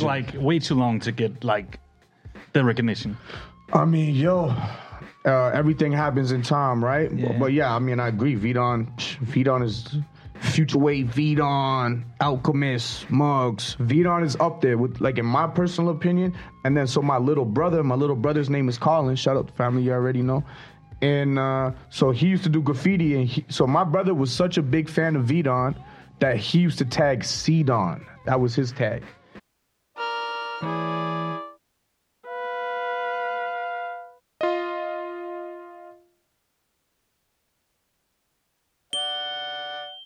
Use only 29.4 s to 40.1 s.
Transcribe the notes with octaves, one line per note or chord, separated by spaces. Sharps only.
A#4 D5 F6
E3 E4 G#4 C#5 D5
B4 F5
F4 D#5
D5 F#5 G7